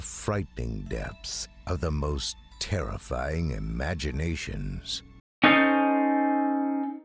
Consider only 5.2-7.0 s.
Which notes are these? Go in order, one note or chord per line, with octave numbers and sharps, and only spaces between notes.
C#4 D#4 A4 C5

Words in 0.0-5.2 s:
frightening depths of the most terrifying imaginations